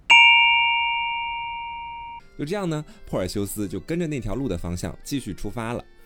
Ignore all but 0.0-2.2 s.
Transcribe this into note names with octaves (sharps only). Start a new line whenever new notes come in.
A#5 C#7 D7 E7 F7